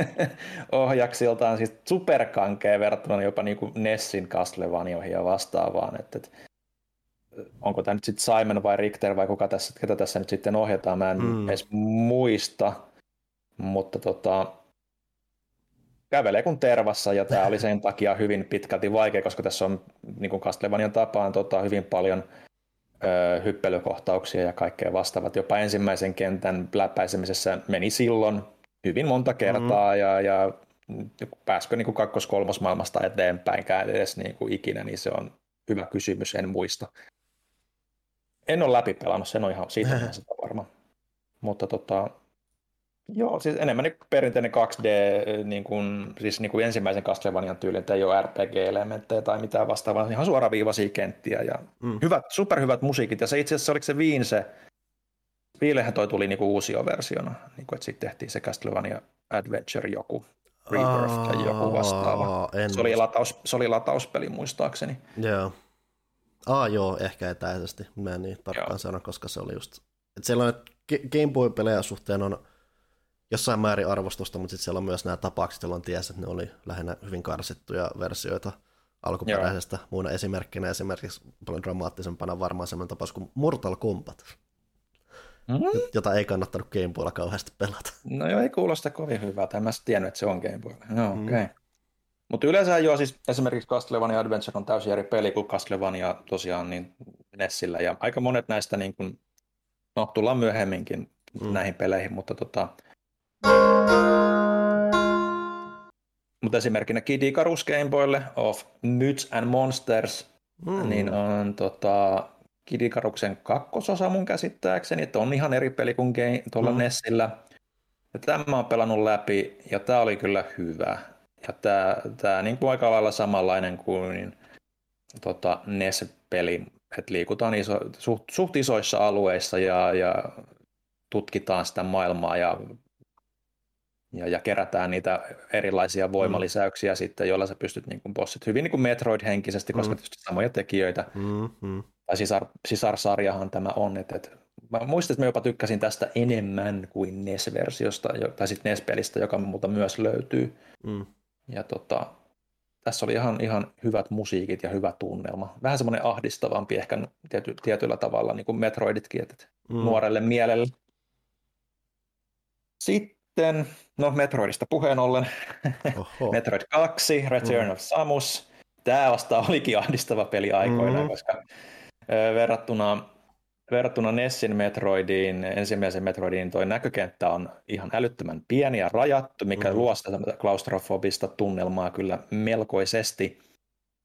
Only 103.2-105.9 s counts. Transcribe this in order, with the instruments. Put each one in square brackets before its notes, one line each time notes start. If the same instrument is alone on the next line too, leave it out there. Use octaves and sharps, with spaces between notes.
[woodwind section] G#3 [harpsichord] C#4 A#4 C5
[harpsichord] D#4 F4 A#4
F4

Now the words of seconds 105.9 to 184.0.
mutta esimerkkinä Kid Icarus Game Boylle of Myths and Monsters, mm. niin on tota, Kid Icaruksen kakkososa mun käsittääkseni, että on ihan eri peli kuin game, tuolla mm. Nessillä. Ja tämä on pelannut läpi, ja tämä oli kyllä hyvä. Ja tämä, tämä niin kuin aika lailla samanlainen kuin tota, NES-peli, että liikutaan iso, suht, suht isoissa alueissa ja, ja tutkitaan sitä maailmaa ja, ja, ja kerätään niitä erilaisia voimalisäyksiä mm. sitten, joilla sä pystyt niin kuin bossit hyvin niin kuin Metroid-henkisesti, koska mm. tietysti samoja tekijöitä. Mm, mm. Tai sisar, sisarsarjahan tämä on, että, että mä muistan, että mä jopa tykkäsin tästä enemmän kuin NES-versiosta, tai sitten NES-pelistä, joka multa myös löytyy. Mm. Ja tota, tässä oli ihan, ihan hyvät musiikit ja hyvä tunnelma. Vähän semmoinen ahdistavampi ehkä tiety, tietyllä tavalla, niin kuin Metroiditkin, että mm. nuorelle mielelle. Sitten, no Metroidista puheen ollen, Metroid 2, Return mm. of Samus. Tämä vasta olikin ahdistava peli aikoinaan, mm. koska verrattuna verrattuna Nessin Metroidiin, ensimmäisen Metroidiin, tuo näkökenttä on ihan älyttömän pieni ja rajattu, mikä mm. luo sitä klaustrofobista tunnelmaa kyllä melkoisesti.